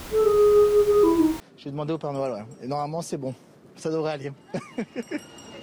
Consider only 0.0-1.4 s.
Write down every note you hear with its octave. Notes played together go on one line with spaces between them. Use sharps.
A4
G#4
G#4
E4
D#4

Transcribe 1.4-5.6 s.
J'ai demandé au Père Noël, ouais. Et normalement, c'est bon, ça devrait aller.